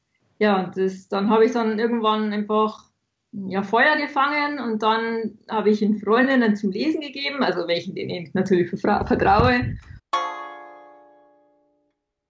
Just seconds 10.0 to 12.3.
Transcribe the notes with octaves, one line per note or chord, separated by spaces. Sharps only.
D3 F3 G#4 C#6